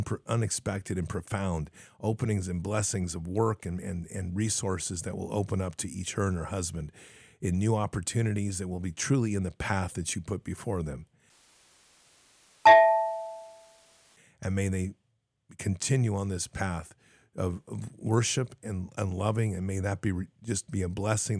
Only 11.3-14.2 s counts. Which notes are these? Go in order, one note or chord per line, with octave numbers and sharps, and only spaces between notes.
E5 A5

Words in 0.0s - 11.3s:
unexpected and profound, openings and blessings of work and, and, and resources that will open up to each her and her husband in new opportunities that will be truly in the path that you put before them.